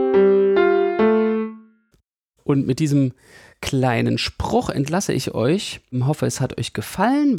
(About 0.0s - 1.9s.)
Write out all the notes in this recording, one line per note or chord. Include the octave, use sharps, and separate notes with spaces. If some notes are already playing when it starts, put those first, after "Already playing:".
Already playing: C4 G4
G3
F4
A3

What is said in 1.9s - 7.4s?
Und mit diesem kleinen Spruch entlasse ich euch. Ich hoffe, es hat euch gefallen.